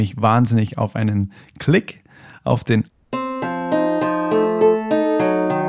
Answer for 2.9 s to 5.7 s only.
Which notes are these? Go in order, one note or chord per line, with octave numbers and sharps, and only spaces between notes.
C4
F3
D#4
F3
A3
A4
D#4
F#3
D#3